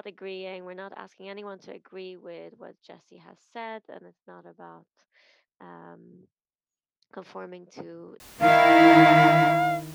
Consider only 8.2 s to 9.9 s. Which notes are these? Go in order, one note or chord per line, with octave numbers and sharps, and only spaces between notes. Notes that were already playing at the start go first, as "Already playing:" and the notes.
D#3 E4 F5